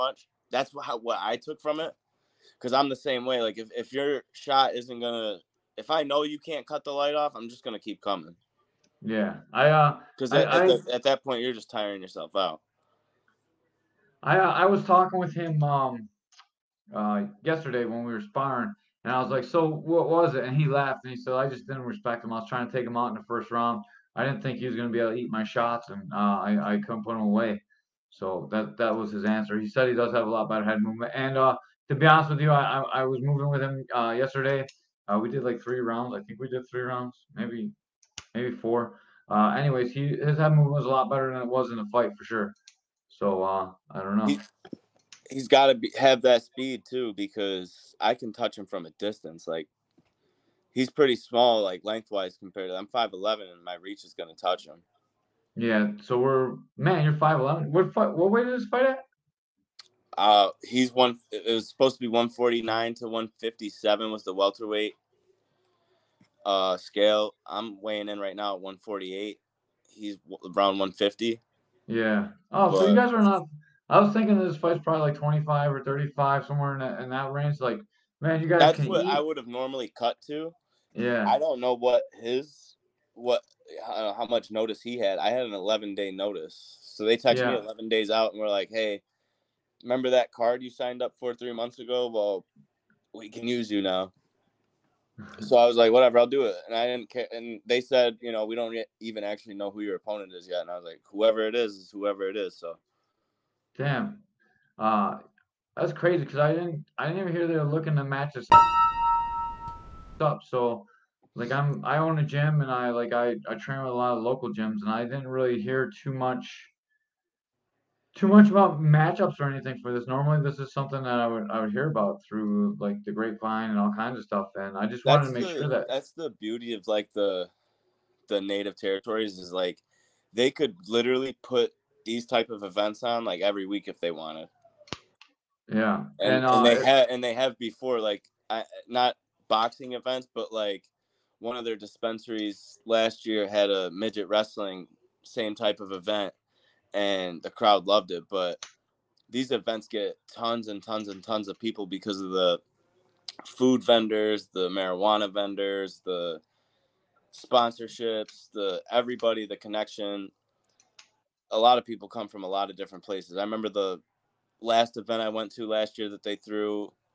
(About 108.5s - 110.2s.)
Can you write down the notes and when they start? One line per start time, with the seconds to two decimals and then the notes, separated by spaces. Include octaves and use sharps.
108.52 A#5 E6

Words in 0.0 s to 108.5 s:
much. That's what, what I took from it. Because I'm the same way. Like if, if your shot isn't gonna, if I know you can't cut the light off, I'm just gonna keep coming. Yeah, I uh, Because I- at, at, at that point you're just tiring yourself out. I uh, I was talking with him um uh yesterday when we were sparring, and I was like, "So what was it?" And he laughed and he said, "I just didn't respect him. I was trying to take him out in the first round. I didn't think he was going to be able to eat my shots, and uh, I I couldn't put him away." So that that was his answer. He said he does have a lot better head movement, and uh, to be honest with you, I I, I was moving with him uh, yesterday. Uh, we did like three rounds. I think we did three rounds, maybe maybe four. Uh, anyways, he his head movement was a lot better than it was in the fight for sure. So uh, I don't know. He- He's got to be, have that speed too because I can touch him from a distance. Like he's pretty small, like lengthwise compared to. I'm five eleven, and my reach is gonna touch him. Yeah, so we're man, you're five eleven. What fight? What weight is this fight at? Uh, he's one. It was supposed to be one forty nine to one fifty seven was the welterweight uh scale. I'm weighing in right now at one forty eight. He's around one fifty. Yeah. Oh, so you guys are not. I was thinking this fight's probably like twenty five or thirty five, somewhere in that in that range. Like, man, you guys That's what eat. I would have normally cut to. yeah. I don't know what his what how much notice he had. I had an 11 day notice. So they texted me 11 days out and we're like, "Hey, remember that card you signed up for 3 months ago? Well, we can use you now." So I was like, "Whatever, I'll do it." And I didn't care and they said, you know, we don't even actually know who your opponent is yet. And I was like, "Whoever it is is whoever it is." So Damn. Uh, that's crazy because I didn't I didn't even hear they were looking to match us